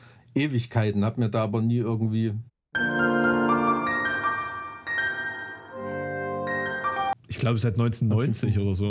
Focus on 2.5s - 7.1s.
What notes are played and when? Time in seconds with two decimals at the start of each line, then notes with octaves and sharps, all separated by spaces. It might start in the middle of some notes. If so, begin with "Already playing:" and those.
2.75 D3 F3 A#3 F4 C5 G6
2.99 F6
3.24 F6
3.49 D6
3.67 D6
3.87 A#6
4.05 G6
4.24 D6
4.87 A#6
4.98 G6
5.72 G2 D3 A#3 G4 C5
6.47 A#6
6.66 G6
6.84 D6
6.96 G5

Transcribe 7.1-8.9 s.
ich glaube seit 1990 oder so.